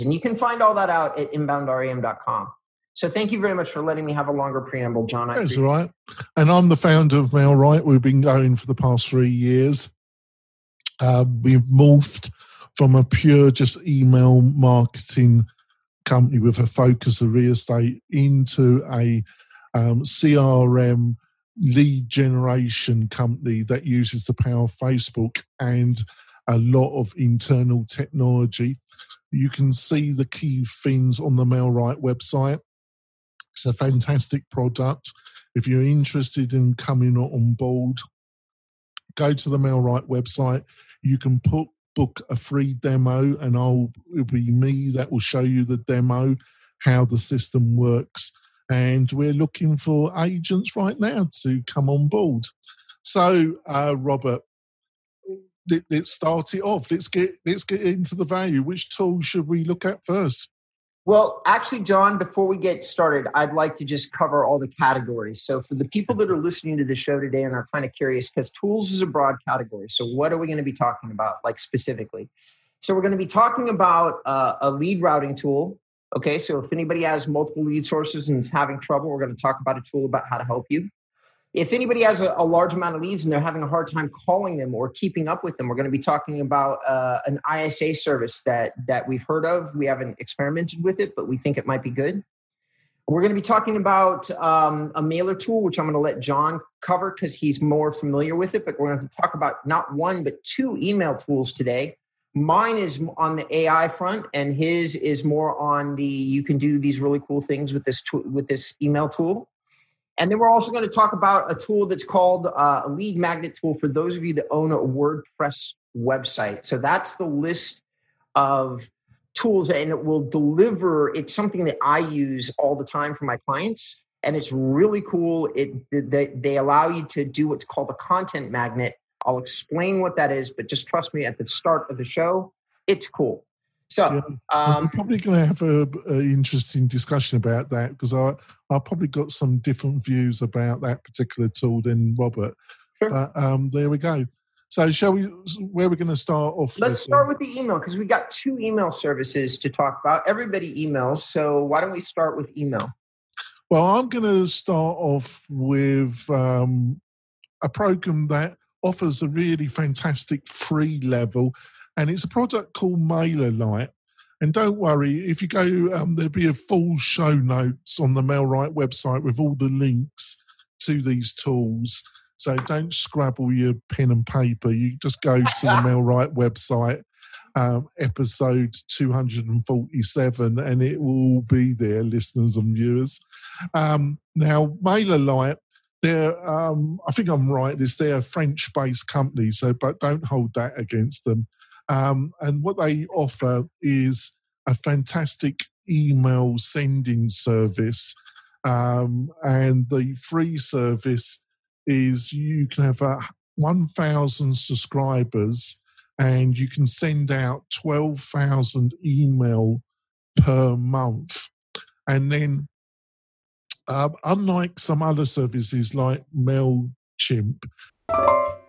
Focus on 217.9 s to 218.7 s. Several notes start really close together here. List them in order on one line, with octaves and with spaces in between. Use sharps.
E5 D6 C#5 D5 C6